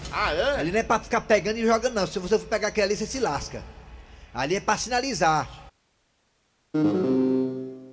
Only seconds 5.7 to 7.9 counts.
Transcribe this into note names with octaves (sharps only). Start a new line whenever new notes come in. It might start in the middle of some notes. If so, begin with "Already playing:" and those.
D#3
G#2
F#3
C3